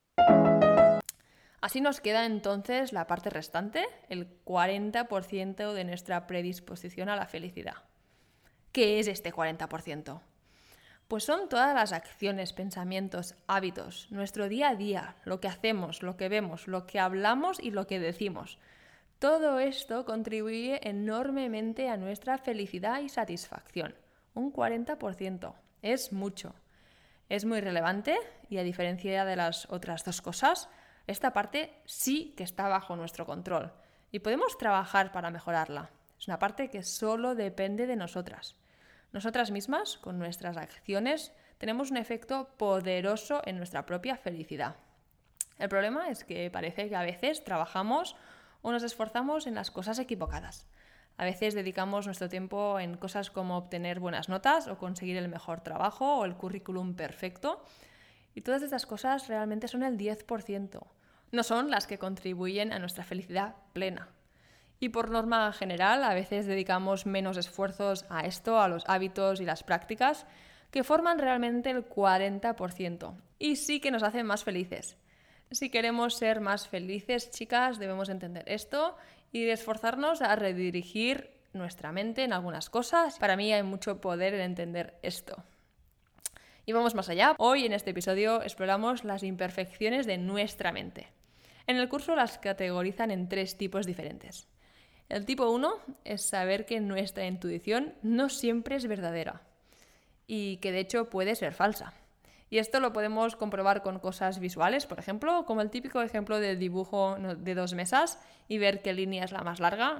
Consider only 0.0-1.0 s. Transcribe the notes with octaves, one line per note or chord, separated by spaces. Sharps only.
F5
E3 G#3 C#4 E5
E5
D#5
E5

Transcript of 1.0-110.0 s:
Así nos queda entonces la parte restante, el 40% de nuestra predisposición a la felicidad. ¿Qué es este 40%? Pues son todas las acciones, pensamientos, hábitos, nuestro día a día, lo que hacemos, lo que vemos, lo que hablamos y lo que decimos. Todo esto contribuye enormemente a nuestra felicidad y satisfacción. Un 40%. Es mucho. Es muy relevante y a diferencia de las otras dos cosas, esta parte sí que está bajo nuestro control y podemos trabajar para mejorarla. Es una parte que solo depende de nosotras. Nosotras mismas, con nuestras acciones, tenemos un efecto poderoso en nuestra propia felicidad. El problema es que parece que a veces trabajamos o nos esforzamos en las cosas equivocadas. A veces dedicamos nuestro tiempo en cosas como obtener buenas notas o conseguir el mejor trabajo o el currículum perfecto. Y todas estas cosas realmente son el 10%. No son las que contribuyen a nuestra felicidad plena. Y por norma general, a veces dedicamos menos esfuerzos a esto, a los hábitos y las prácticas, que forman realmente el 40%. Y sí que nos hacen más felices. Si queremos ser más felices, chicas, debemos entender esto y esforzarnos a redirigir nuestra mente en algunas cosas. Para mí hay mucho poder en entender esto. Y vamos más allá. Hoy en este episodio exploramos las imperfecciones de nuestra mente. En el curso las categorizan en tres tipos diferentes. El tipo 1 es saber que nuestra intuición no siempre es verdadera y que de hecho puede ser falsa. Y esto lo podemos comprobar con cosas visuales, por ejemplo, como el típico ejemplo del dibujo de dos mesas y ver qué línea es la más larga.